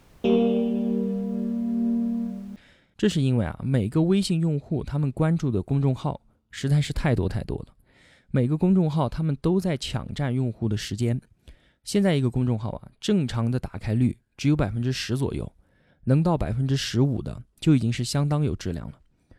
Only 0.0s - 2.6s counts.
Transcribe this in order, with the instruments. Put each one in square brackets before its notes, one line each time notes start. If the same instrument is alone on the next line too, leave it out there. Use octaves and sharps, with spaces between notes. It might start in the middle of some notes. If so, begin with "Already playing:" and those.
[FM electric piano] G3 A#3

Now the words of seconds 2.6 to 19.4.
这是因为啊，每个微信用户他们关注的公众号实在是太多太多了，每个公众号他们都在抢占用户的时间。现在一个公众号啊，正常的打开率只有百分之十左右，能到百分之十五的就已经是相当有质量了。